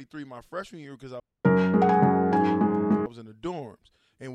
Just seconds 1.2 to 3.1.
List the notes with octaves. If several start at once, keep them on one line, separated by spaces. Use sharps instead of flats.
F#2 A#4
G#3
F#5
G#5
F#2
G#2 G#5
G#3
G#3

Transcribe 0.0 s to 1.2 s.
three my freshman year because I